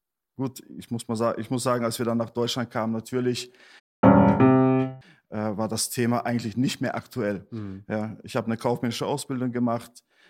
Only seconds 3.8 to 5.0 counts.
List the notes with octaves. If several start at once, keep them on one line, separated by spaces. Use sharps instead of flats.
E1 G2 C#4
C3